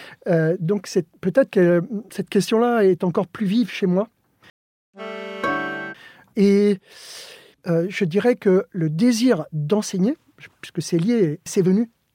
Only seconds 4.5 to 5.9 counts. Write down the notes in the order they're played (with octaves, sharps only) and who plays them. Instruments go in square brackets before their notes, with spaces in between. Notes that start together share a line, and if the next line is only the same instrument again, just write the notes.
[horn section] G3 A3
[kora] D3 E4 [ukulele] C#5 [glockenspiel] G6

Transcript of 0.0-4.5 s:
Euh, donc peut-être que cette question-là est encore plus vive chez moi.